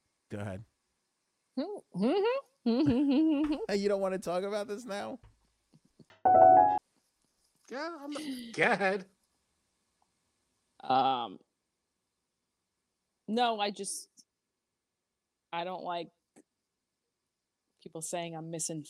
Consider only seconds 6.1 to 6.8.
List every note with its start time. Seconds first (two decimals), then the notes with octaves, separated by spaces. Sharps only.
6.25 F#5
6.34 E5
6.41 F#5
6.57 G#5